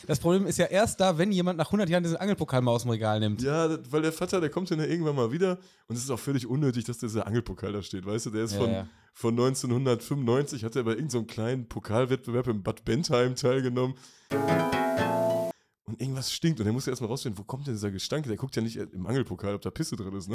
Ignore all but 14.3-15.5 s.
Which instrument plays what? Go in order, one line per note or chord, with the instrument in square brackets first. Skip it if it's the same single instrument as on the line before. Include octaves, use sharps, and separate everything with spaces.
[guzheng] A2 C#3 A#3
E3 B3 C4 E4 F4
G5
F#4 A#4 C5 E5 G#5
A#2 F3 A3 G#5 A5
B5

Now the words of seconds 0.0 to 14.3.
Das Problem ist ja erst da, wenn jemand nach 100 Jahren diesen Angelpokal mal aus dem Regal nimmt. Ja, weil der Vater, der kommt dann ja irgendwann mal wieder und es ist auch völlig unnötig, dass dieser Angelpokal da steht, weißt du? Der ist Ja, von, ja. von 1995, hat er bei irgendeinem so einem kleinen Pokalwettbewerb in Bad Bentheim teilgenommen